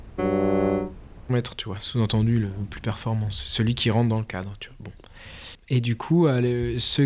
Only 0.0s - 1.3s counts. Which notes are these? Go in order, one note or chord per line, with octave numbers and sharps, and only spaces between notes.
G2 F#3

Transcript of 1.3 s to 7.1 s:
mètres tu vois. Sous-entendu le plus performant c'est celui qui rentre dans le cadre tu vois. Bon. Et du coup, ceux